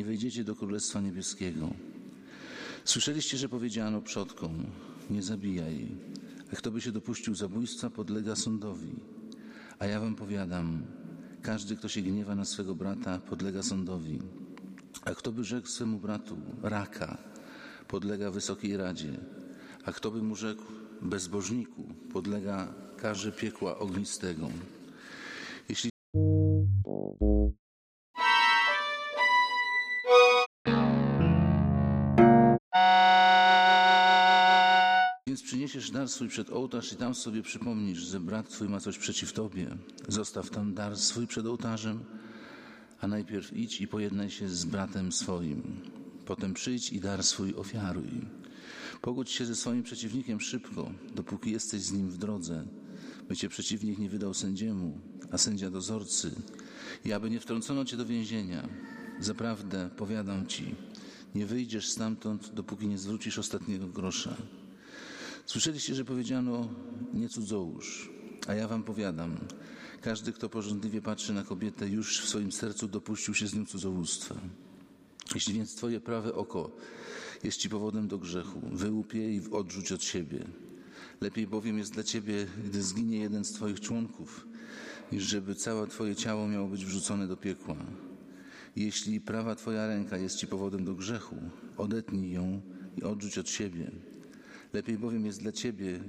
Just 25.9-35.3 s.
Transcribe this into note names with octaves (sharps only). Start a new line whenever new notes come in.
G2 D#3
G1
A#1 G#2
A#5 B5 C#6 E6 G6 B6
D5
B5
B6
B4 F#5 C#6 D#6
C#2 A#3
F2 E3
A#2 A#3 F#5
F#5 A#5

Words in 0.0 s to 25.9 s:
wejdziecie do Królestwa Niebieskiego. Słyszeliście, że powiedziano przodkom, nie zabijaj, a kto by się dopuścił zabójstwa, podlega sądowi. A ja wam powiadam, każdy, kto się gniewa na swego brata, podlega sądowi. A kto by rzekł swemu bratu raka, podlega wysokiej radzie. A kto by mu rzekł bezbożniku, podlega karze piekła ognistego. Jeśli